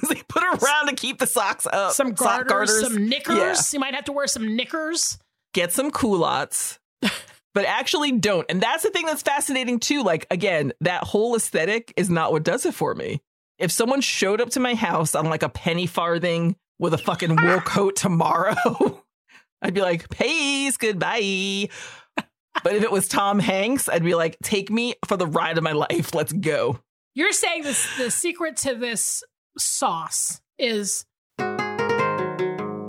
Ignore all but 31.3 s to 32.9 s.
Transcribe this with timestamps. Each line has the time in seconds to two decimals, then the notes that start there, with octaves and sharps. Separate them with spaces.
31.39 G#2 F#4
31.59 G#2 G#4
31.79 G#2 A#4
31.89 A#4
31.98 D#3 C5
32.18 F#3
32.39 F#3
32.58 G#2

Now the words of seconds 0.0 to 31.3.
they put around to keep the socks up. some Sock garters, some knickers. Yeah. You might have to wear some knickers. Get some culottes. but actually don't. And that's the thing that's fascinating too. Like again, that whole aesthetic is not what does it for me. If someone showed up to my house on like a penny farthing with a fucking wool coat tomorrow, I'd be like, peace, goodbye. But if it was Tom Hanks, I'd be like, take me for the ride of my life. Let's go. You're saying this the secret to this sauce is